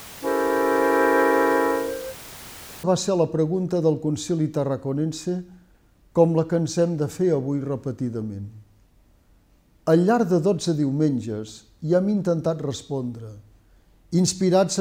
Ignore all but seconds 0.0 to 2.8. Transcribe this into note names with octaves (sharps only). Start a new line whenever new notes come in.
C#4 E4 G4 A4 A#4 C5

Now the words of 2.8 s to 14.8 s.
va ser la pregunta del concili tarraconense com la que ens hem de fer avui repetidament. Al llarg de 12 diumenges hi hem intentat respondre, inspirats